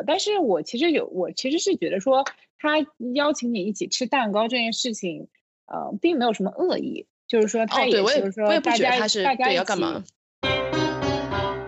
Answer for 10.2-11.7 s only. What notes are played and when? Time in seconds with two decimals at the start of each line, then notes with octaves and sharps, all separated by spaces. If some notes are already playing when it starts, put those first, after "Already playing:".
10.43 C2 C4
10.72 C3 D#4
11.02 C2 C#4
11.31 C2 G3